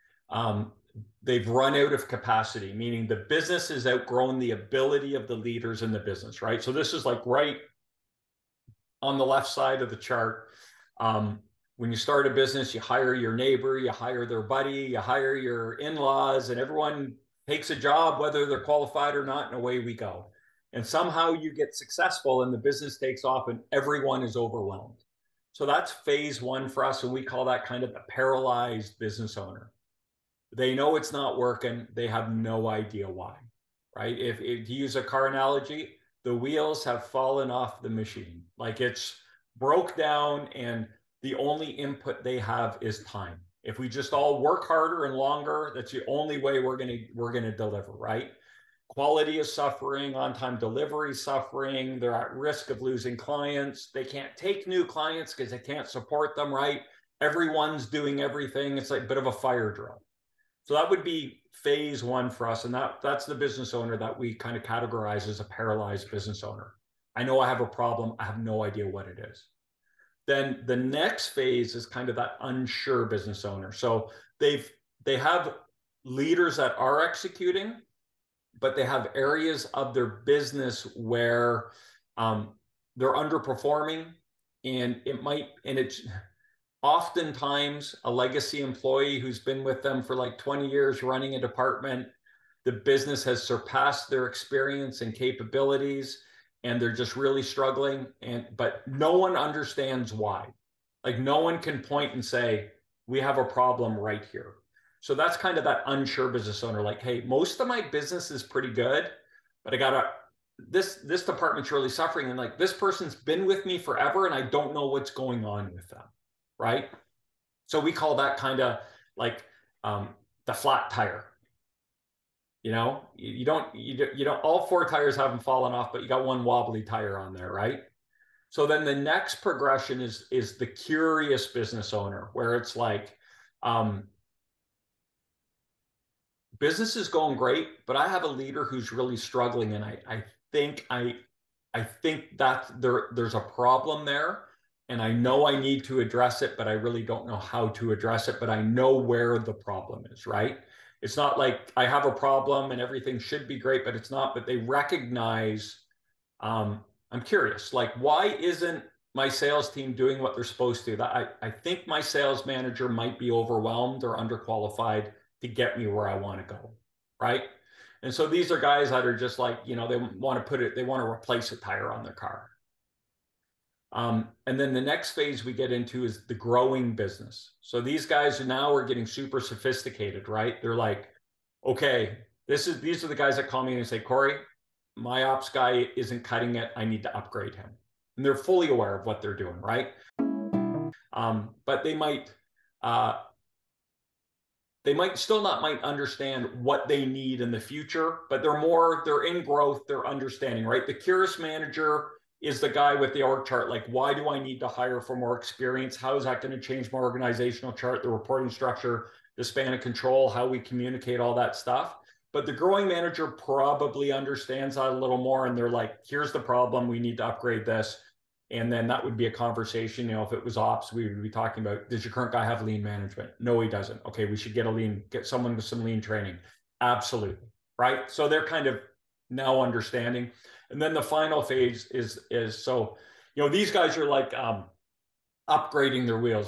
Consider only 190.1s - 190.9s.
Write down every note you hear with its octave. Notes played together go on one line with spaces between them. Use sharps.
G#3 A#3 C#4 E4
B2 G3 D4 E4
D#3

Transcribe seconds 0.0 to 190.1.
um, they've run out of capacity, meaning the business has outgrown the ability of the leaders in the business, right? So this is like right on the left side of the chart. Um, when you start a business, you hire your neighbor, you hire their buddy, you hire your in laws, and everyone takes a job, whether they're qualified or not, and away we go. And somehow you get successful and the business takes off and everyone is overwhelmed. So that's phase one for us. And we call that kind of the paralyzed business owner. They know it's not working, they have no idea why, right? If, if you use a car analogy, the wheels have fallen off the machine. Like it's broke down, and the only input they have is time. If we just all work harder and longer, that's the only way we're gonna we're gonna deliver, right? Quality is suffering, on time delivery suffering. They're at risk of losing clients. They can't take new clients because they can't support them right. Everyone's doing everything. It's like a bit of a fire drill. So that would be phase one for us. And that that's the business owner that we kind of categorize as a paralyzed business owner. I know I have a problem. I have no idea what it is. Then the next phase is kind of that unsure business owner. So they've they have leaders that are executing, but they have areas of their business where um, they're underperforming, and it might and it's oftentimes a legacy employee who's been with them for like 20 years running a department the business has surpassed their experience and capabilities and they're just really struggling and but no one understands why. Like no one can point and say we have a problem right here. So that's kind of that unsure business owner like hey most of my business is pretty good but i gotta this this department's really suffering and like this person's been with me forever and i don't know what's going on with them right? So we call that kind of like um, the flat tire. You know, you, you don't you, you don't all four tires haven't fallen off, but you got one wobbly tire on there, right? So then the next progression is is the curious business owner, where it's like, um, business is going great, but I have a leader who's really struggling, and I I think I I think that there there's a problem there and I know I need to address it, but I really don't know how to address it. But I know where the problem is, right? It's not like I have a problem and everything should be great, but it's not. But they recognize um, I'm curious, like, why isn't my sales team doing what they're supposed to? I, I think my sales manager might be overwhelmed or underqualified to get me where I want to go, right? And so these are guys that are just like, you know, they want to put it, they want to replace a tire on their car um, and then the next phase we get into is the growing business. So these guys are now are getting super sophisticated, right? They're like, okay, this is these are the guys that call me and say, Corey, my ops guy isn't cutting it. I need to upgrade him. And they're fully aware of what they're doing, right?